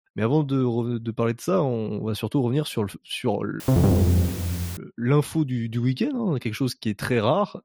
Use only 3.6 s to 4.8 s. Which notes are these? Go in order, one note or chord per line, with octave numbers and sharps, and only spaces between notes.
C3
F2
G2
F2